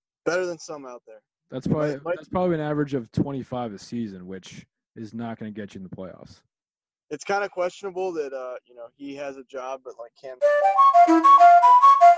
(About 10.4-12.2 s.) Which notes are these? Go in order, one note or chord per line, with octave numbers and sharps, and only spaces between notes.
D5
G5
C#6
F5
E4
C#6
F5
B5
C#6
F5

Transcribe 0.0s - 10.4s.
better than some out there. That's probably might- that's probably an average of 25 a season, which is not going to get you in the playoffs. It's kind of questionable that uh you know he has a job, but like Cam